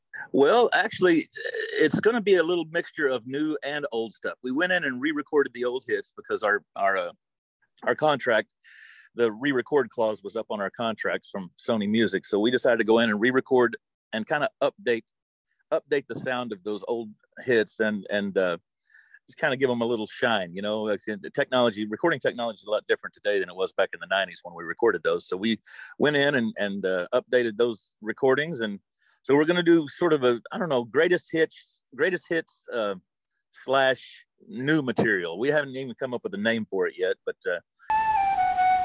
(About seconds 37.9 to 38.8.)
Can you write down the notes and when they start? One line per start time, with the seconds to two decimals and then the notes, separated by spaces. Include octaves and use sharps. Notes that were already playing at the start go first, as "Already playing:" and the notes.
Already playing: A5
38.16 G5
38.37 F#5
38.56 F#5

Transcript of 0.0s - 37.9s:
Well, actually, it's going to be a little mixture of new and old stuff. We went in and re-recorded the old hits because our our uh, our contract the re-record clause was up on our contracts from Sony Music, so we decided to go in and re-record and kind of update update the sound of those old hits and and uh, just kind of give them a little shine. You know, the technology, recording technology is a lot different today than it was back in the '90s when we recorded those. So we went in and and uh, updated those recordings, and so we're going to do sort of a I don't know greatest hits greatest hits uh, slash new material. We haven't even come up with a name for it yet, but uh,